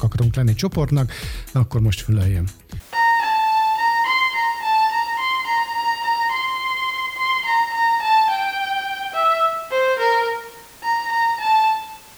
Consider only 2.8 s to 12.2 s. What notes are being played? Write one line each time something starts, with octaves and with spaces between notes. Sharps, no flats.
A#5
A5
A#5
C6
A#5
A5
A#5
C6
A#5
A#5
A#5
C6
C6
A#5
A#5
A5
G5
E5
C5
A#4
A#5
A#5
A5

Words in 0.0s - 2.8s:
akarunk lenni csoportnak, akkor most füleljen.